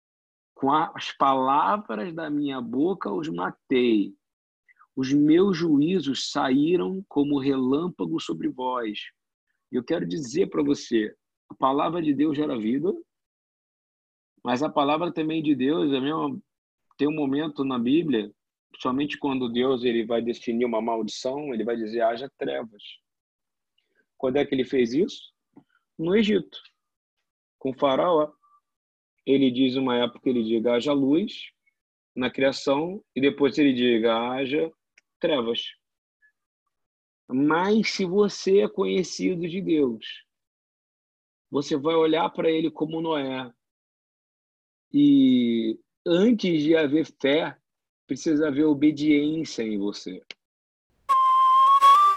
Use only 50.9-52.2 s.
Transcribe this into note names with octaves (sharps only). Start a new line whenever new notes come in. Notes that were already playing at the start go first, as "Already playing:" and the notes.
C#6
C6
C#6
C#6
D6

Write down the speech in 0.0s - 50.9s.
Com as palavras da minha boca os matei. Os meus juízos saíram como relâmpago sobre vós. Eu quero dizer para você, a palavra de Deus gera vida, mas a palavra também de Deus é mesmo, tem um momento na Bíblia somente quando Deus ele vai definir uma maldição, ele vai dizer haja trevas. Quando é que ele fez isso? No Egito. Com Faraó. Ele diz uma época ele diga haja luz, na criação e depois ele diga haja trevas. Mas se você é conhecido de Deus, você vai olhar para ele como Noé. E antes de haver fé, precisa haver obediência em você.